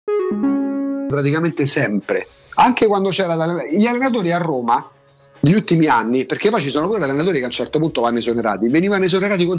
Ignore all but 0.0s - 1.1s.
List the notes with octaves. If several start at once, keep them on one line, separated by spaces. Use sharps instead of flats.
G#4
F#4
G#3
C#4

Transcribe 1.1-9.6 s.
praticamente sempre. Anche quando c'era gli allenatori a Roma negli ultimi anni, perché poi ci sono pure allenatori che a un certo punto vanno esonerati, venivano esonerati con